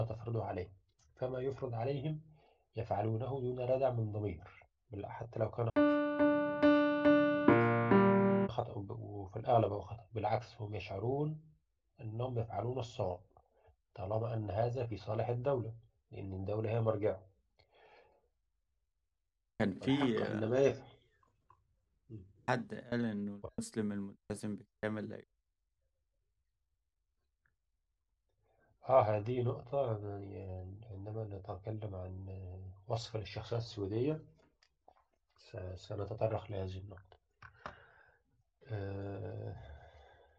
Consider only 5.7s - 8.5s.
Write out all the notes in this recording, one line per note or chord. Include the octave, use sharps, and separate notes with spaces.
D4
D4
D4
D4
A#2
G3